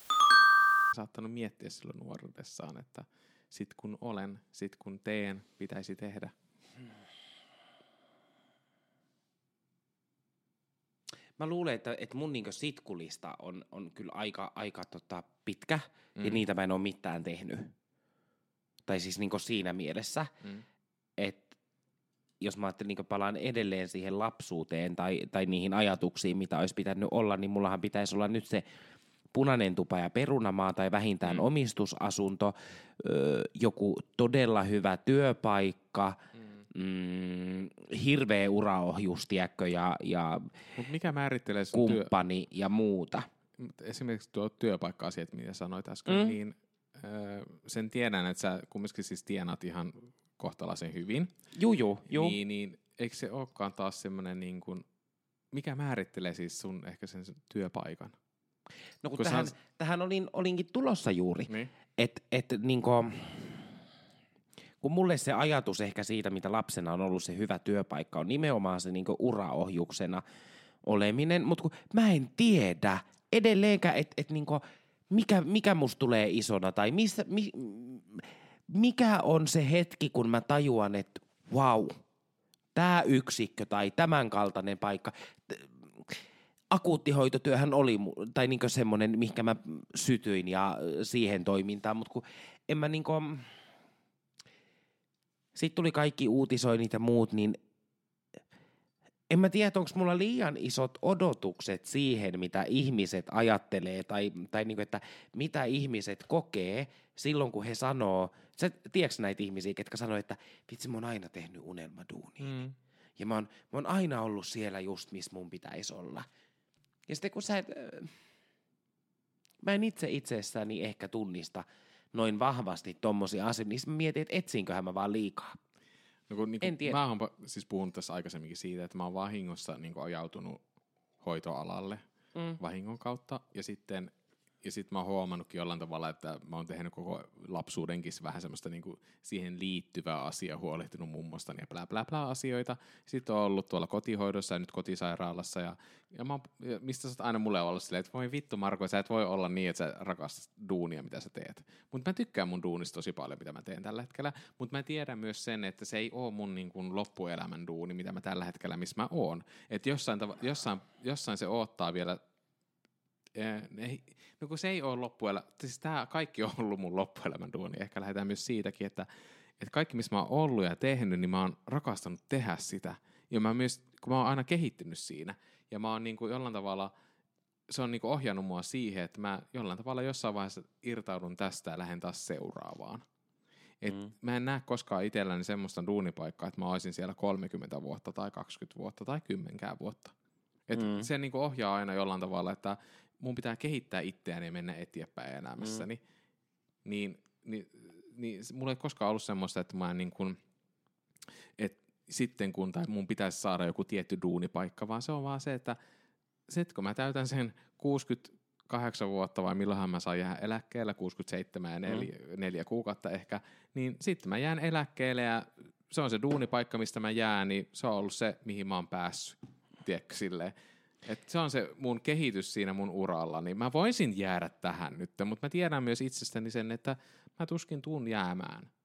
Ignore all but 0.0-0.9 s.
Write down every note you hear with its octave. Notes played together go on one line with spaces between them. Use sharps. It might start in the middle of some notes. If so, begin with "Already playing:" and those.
D#6
D6
G6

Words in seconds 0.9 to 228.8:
saattanut miettiä silloin nuoruudessaan, että sit kun olen, sit kun teen, pitäisi tehdä. Mä luulen, että, että mun niin sitkulista on, on kyllä aika, aika tota pitkä, mm. ja niitä mä en ole mitään tehnyt. Tai siis niin siinä mielessä, mm. että jos mä ajattelin, niin palaan edelleen siihen lapsuuteen tai, tai niihin ajatuksiin, mitä olisi pitänyt olla, niin mullahan pitäisi olla nyt se punainen tupa ja perunamaa tai vähintään mm. omistusasunto, joku todella hyvä työpaikka, mm. mm, hirveä uraohjus, tiedätkö, ja, ja Mut mikä määrittelee sun kumppani työ... ja muuta. Esimerkiksi tuo työpaikka-asiat, mitä sanoit äsken, mm. niin sen tiedän, että sä kumminkin siis tienaat ihan kohtalaisen hyvin. Juu, juu, juu. Niin, niin eikö se olekaan taas semmoinen niin kuin, mikä määrittelee siis sun ehkä sen työpaikan? No kun, kun tähän, on... tähän olin, olinkin tulossa juuri, niin. että et, niin kun mulle se ajatus ehkä siitä, mitä lapsena on ollut se hyvä työpaikka, on nimenomaan se niin uraohjuksena oleminen, mutta kun mä en tiedä edelleenkään, että et niin mikä, mikä musta tulee isona tai missä, mi, mikä on se hetki, kun mä tajuan, että wow, tämä yksikkö tai tämän kaltainen paikka– akuuttihoitotyöhän oli, tai niin semmoinen, mihinkä mä sytyin ja siihen toimintaan, mutta kun en mä niinku, sitten tuli kaikki uutisoinnit ja muut, niin en mä tiedä, onko mulla liian isot odotukset siihen, mitä ihmiset ajattelee tai, tai niin kuin, että mitä ihmiset kokee silloin, kun he sanoo, sä tiedätkö näitä ihmisiä, ketkä sanoo, että vitsi, mä oon aina tehnyt unelmaduunia. Mm. Ja mä oon, mä oon aina ollut siellä just, missä mun pitäisi olla. Ja sitten kun sä et, mä en itse itsessäni ehkä tunnista noin vahvasti tommosia asioita, niin mä mietin, että etsinköhän mä vaan liikaa. No kun, niin En tiedä. Mä oon siis puhunut tässä aikaisemminkin siitä, että mä oon vahingossa niin ajautunut hoitoalalle mm. vahingon kautta. Ja sitten ja sitten mä oon huomannutkin jollain tavalla, että mä oon tehnyt koko lapsuudenkin vähän semmoista niinku siihen liittyvää asiaa, huolehtinut mummostani ja blä blä blä asioita. Sitten on ollut tuolla kotihoidossa ja nyt kotisairaalassa ja, ja, mä ja mistä sä oot aina mulle olla silleen, että voi vittu Marko, sä et voi olla niin, että sä rakastat duunia, mitä sä teet. Mutta mä tykkään mun duunista tosi paljon, mitä mä teen tällä hetkellä, mutta mä tiedän myös sen, että se ei ole mun niin kuin loppuelämän duuni, mitä mä tällä hetkellä, missä mä oon. Että jossain, tav- jossain, jossain se odottaa vielä Ei, no kun se ei ole loppuelä, siis tämä kaikki on ollut mun loppuelämän duuni. Ehkä lähdetään myös siitäkin, että, että kaikki missä mä oon ollut ja tehnyt, niin mä oon rakastanut tehdä sitä. Ja mä myös, kun mä oon aina kehittynyt siinä, ja mä oon niin kuin jollain tavalla, se on niin kuin ohjannut mua siihen, että mä jollain tavalla jossain vaiheessa irtaudun tästä ja lähden taas seuraavaan. Et mm. Mä en näe koskaan itselläni semmoista duunipaikkaa, että mä olisin siellä 30 vuotta tai 20 vuotta tai 10 vuotta. Et mm. Se niin kuin ohjaa aina jollain tavalla, että mun pitää kehittää itseäni ja mennä eteenpäin elämässäni, mm. niin, niin, niin mulla ei koskaan ollut semmoista, että mä en niin kuin, että sitten kun, tai mun pitäisi saada joku tietty duunipaikka, vaan se on vaan se, että että kun mä täytän sen 68 vuotta vai milloinhan mä saan jäädä eläkkeelle, 67 ja 4, mm. 4 kuukautta ehkä, niin sitten mä jään eläkkeelle ja se on se duunipaikka, mistä mä jään, niin se on ollut se, mihin mä oon päässyt, tiedätkö, silleen. Et se on se mun kehitys siinä mun uralla, niin mä voisin jäädä tähän nyt, mutta mä tiedän myös itsestäni sen, että mä tuskin tuun jäämään